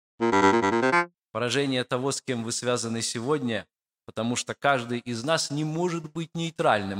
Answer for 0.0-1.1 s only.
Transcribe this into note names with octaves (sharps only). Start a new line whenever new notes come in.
A#2
G2
G2
A#2
G2
A#2
C3
F3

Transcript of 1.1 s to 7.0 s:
поражение того, с кем вы связаны сегодня, потому что каждый из нас не может быть нейтральным.